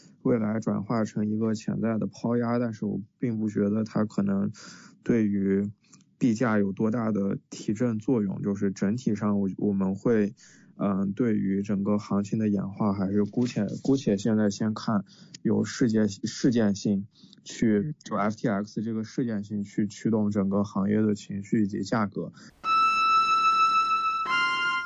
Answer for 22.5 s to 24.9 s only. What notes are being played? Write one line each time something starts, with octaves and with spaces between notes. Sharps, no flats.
E6
C6 F6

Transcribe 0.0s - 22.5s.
未来转化成一个潜在的抛压，但是我并不。觉得它可能对于币价有多大的提振作用？就是整体上，我我们会，嗯，对于整个行情的演化，还是姑且姑且现在先看有事件事件性 去，就 FTX 这个事件性去驱动整个行业的情绪以及价格，